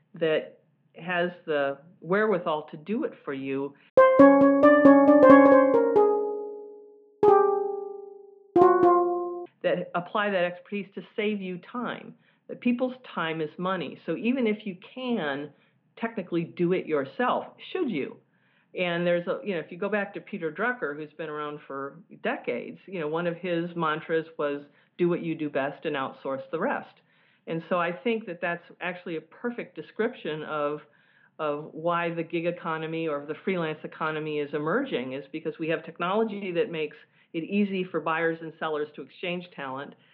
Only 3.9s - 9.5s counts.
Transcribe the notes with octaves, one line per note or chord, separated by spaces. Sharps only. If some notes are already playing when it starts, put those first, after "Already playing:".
C5
C#4 C#5
C#4 C#5
D4 D5
C#4 C#5
D4 D5
C5
C#4 C#5
C#5
C5
A#4
G#4
G#4
G4
F4
F#4
F4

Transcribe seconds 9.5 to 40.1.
that apply that expertise to save you time. That people's time is money. So even if you can technically do it yourself, should you? And there's a, you know, if you go back to Peter Drucker, who's been around for decades, you know, one of his mantras was do what you do best and outsource the rest. And so I think that that's actually a perfect description of of why the gig economy or the freelance economy is emerging is because we have technology that makes it easy for buyers and sellers to exchange talent.